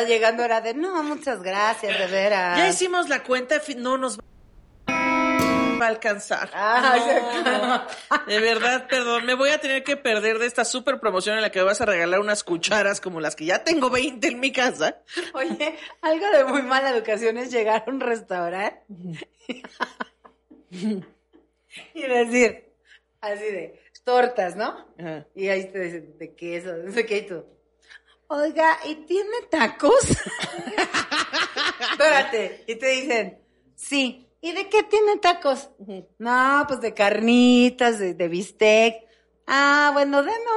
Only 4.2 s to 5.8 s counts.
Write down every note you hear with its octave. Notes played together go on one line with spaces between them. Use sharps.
C4 D#4 E4 C#7 D#7
A#3 C#5